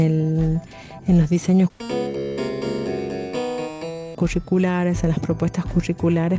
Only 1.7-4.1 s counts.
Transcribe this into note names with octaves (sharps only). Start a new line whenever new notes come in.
A#3
C#2 B3
C#2
C3 A#3
C#2 A#3
F#2
F#2
D#3 B3
D#3
E3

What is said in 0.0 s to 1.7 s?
el, en los diseños